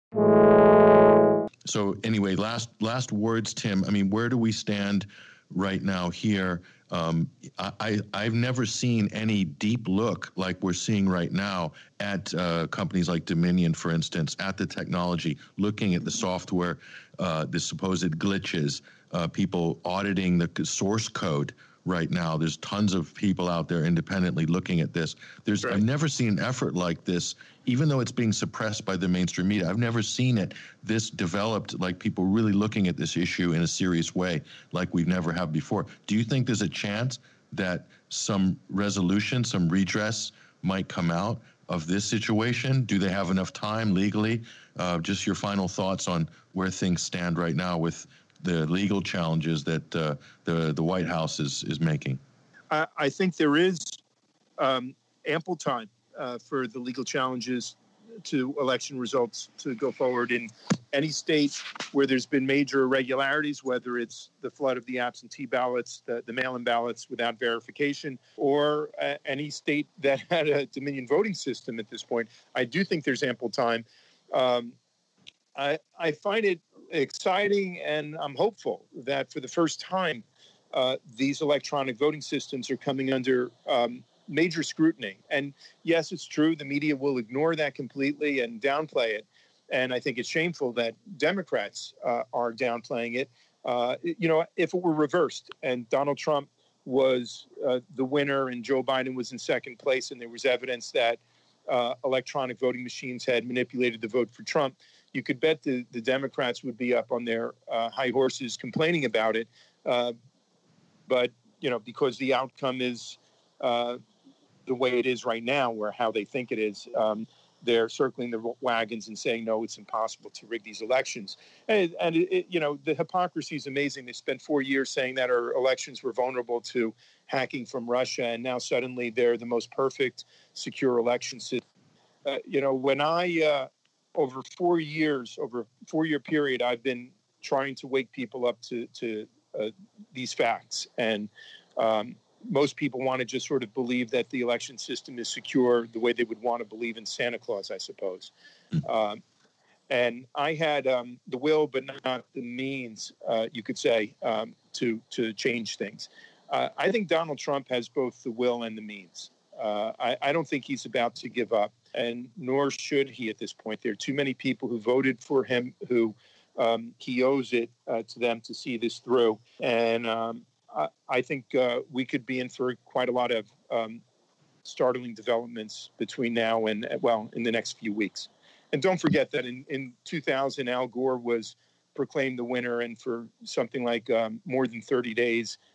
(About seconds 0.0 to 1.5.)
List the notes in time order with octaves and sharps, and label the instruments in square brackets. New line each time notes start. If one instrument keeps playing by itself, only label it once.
[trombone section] A2 E3 F#3 G#3 A3